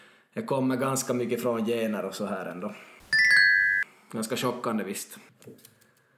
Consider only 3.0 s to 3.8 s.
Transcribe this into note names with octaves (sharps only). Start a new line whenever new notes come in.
A6
B6
C7
G#6
G6